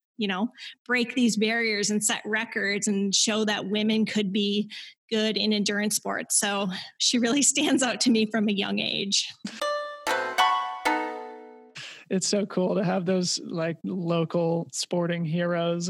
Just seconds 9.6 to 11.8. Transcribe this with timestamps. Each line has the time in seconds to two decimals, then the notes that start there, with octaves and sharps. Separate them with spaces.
9.61 D5
10.07 B2 A3 C4 B4
10.38 F#5 A5 B5 C#6
10.85 B3 D#4 A4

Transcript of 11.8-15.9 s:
it's so cool to have those like local sporting heroes.